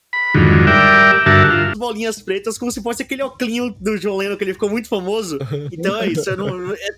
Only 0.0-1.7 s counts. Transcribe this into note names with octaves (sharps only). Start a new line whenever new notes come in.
B5
F2 G#2 D3 D#3 F#3
G3 A#4 D5 E5 G5
G2 D3 F#4 A#4 E5 A5
F4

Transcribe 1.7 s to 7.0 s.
bolinhas pretas, como se fosse aquele oclinho do John Lennon, que ele ficou muito famoso. Então é isso, é, não- é